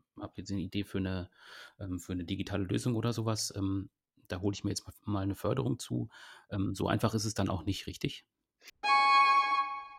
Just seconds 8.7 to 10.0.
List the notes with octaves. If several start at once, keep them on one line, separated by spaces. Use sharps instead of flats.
G#5 C#6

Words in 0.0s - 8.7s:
habe jetzt eine Idee für eine, ähm, für eine digitale Lösung oder sowas, ähm, da hole ich mir jetzt mal eine Förderung zu. Ähm, so einfach ist es dann auch nicht, richtig?